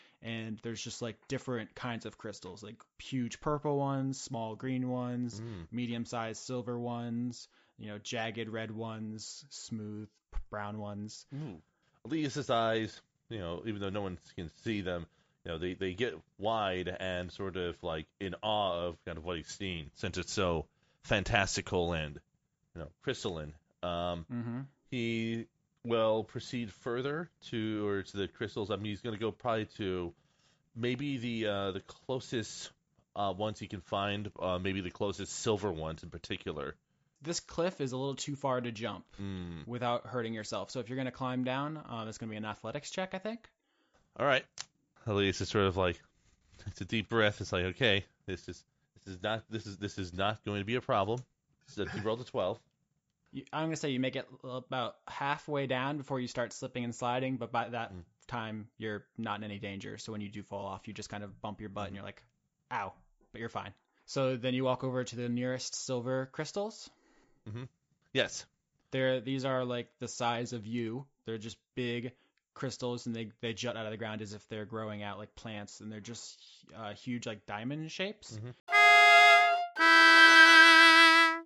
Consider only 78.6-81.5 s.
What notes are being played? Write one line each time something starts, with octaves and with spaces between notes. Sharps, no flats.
G#4 F5
E4 G6